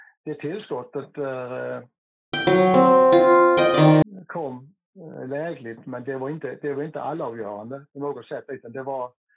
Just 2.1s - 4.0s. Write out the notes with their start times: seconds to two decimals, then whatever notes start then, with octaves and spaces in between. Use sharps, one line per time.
2.33 G5
2.47 F#3
2.74 C4
3.12 F4
3.57 D#5 G5
3.74 D#3 D5